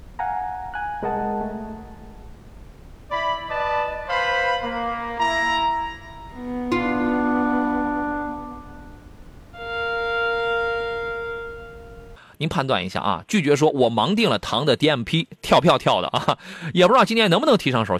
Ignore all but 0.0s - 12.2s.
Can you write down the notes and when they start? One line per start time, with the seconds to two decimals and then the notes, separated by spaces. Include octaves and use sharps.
0.19 F5 F#5 G#5 A#5
0.74 G#5 F#6
1.02 C2 G#3 A#4 D#5 F#5 A5
1.41 A3
3.11 E4 D5 B5
3.48 B4 D5 D#5 A5
4.08 B4 C5 F5 B5
4.62 A#3
5.18 E4 A#5
6.34 B3
6.72 D4 F4
9.57 A#4 F5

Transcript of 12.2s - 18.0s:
您判断一下啊。拒绝说，我盲定了唐的 DMP 跳票跳的啊，也不知道今年能不能提上手。